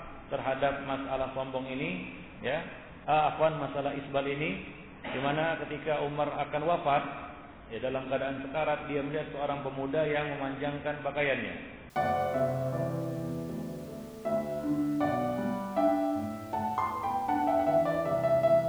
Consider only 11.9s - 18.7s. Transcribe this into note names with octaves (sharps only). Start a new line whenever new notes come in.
F#1 D5 F#5
C3 E5
E3 D5
E2
D2
A3
D2 E5
D3
B1 D5 F#5
G3
D4 E5 G5
A2
A2 F#5 A5
A5 C6
B3
G5 B5
D4 F#5 A5
E5 G5
F#5
E3 E5
D5
C2 E5
E5
E3 E5